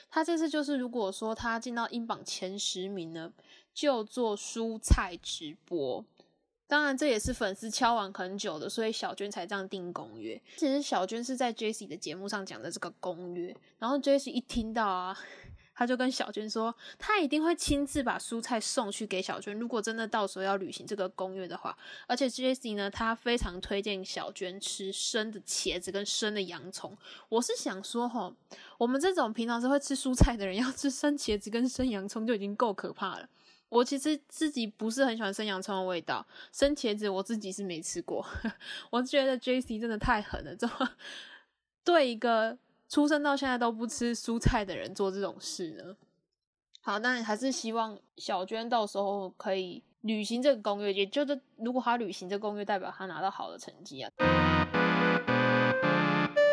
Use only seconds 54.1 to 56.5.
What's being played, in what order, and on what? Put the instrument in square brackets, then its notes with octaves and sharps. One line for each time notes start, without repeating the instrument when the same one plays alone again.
[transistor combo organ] F2 D#3 B3 D#4 [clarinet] C5
[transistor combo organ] F3 G#3 B3 D4 [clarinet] B4
[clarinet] B4
[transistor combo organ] B2 G#3 B3 D4 [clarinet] C5
[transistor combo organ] D3 F3 G#3 D4
[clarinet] D5